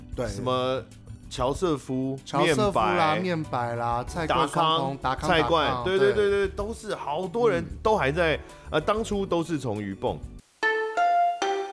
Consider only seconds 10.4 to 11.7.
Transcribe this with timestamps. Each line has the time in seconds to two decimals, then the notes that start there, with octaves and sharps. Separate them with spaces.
10.63 A4
10.97 F5
11.42 G4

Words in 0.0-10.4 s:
对，什么乔瑟夫、乔瑟夫啦、面白啦、蔡达康、达康、蔡冠，对对对对，都是好多人都还在。呃，当初都是从鱼蹦，